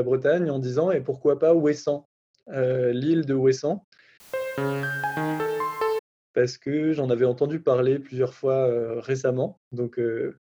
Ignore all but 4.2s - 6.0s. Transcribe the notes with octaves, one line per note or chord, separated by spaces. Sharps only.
C5
C#3
G6
G#5
D#3
A4
C6
A4